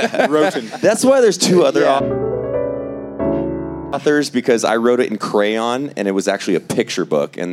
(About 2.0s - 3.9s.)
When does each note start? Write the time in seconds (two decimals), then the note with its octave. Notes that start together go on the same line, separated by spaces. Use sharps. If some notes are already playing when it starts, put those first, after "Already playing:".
Already playing: C#2 B2 C#5 E5
2.10 G4
2.22 A4
2.32 B4
2.44 C#5
2.54 B4 D5
3.19 D2 C#3 E3 C#5 E5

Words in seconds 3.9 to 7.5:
authors because I wrote it in crayon and it was actually a picture book, and